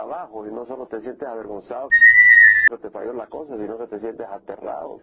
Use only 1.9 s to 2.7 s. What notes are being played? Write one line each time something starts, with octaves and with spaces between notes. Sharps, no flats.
A#6
B6
B6
A#6
A6